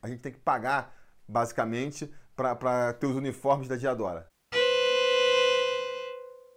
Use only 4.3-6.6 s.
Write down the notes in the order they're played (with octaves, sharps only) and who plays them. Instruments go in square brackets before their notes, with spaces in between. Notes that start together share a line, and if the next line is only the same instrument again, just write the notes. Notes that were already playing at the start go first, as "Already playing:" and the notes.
[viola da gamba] B4 C5